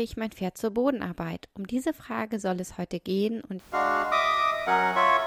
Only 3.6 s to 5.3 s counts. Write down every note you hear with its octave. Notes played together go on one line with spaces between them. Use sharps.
G#3 D4 F#4 F5
D#5 E5 D6 D#6
F#3 C#4 A#4 F#5
F4 C#5 E5 C#6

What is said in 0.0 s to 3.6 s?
ich mein Pferd zur Bodenarbeit? Um diese Frage soll es heute gehen und